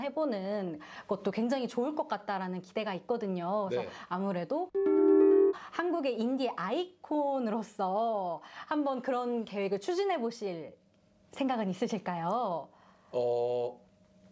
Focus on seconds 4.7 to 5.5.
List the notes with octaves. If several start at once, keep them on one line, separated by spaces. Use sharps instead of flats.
G4
D#4
F4
G4
A4
F4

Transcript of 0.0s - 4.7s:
해보는 것도 굉장히 좋을 것 같다라는 기대가 있거든요. 그래서 네. 아무래도